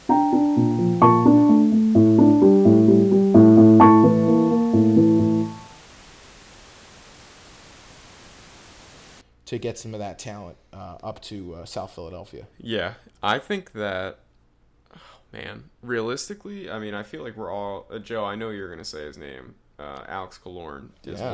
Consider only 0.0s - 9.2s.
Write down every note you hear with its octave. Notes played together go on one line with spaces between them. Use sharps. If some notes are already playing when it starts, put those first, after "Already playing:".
D4 G5 A#5
D4
A#2
F3
A#2 A5 C#6
D4
A3
A3
A2
D4
G3
A2
G3
G3
A2
A2
A2 A5 C#6
E3
A#3
A#3
A2
E3
A2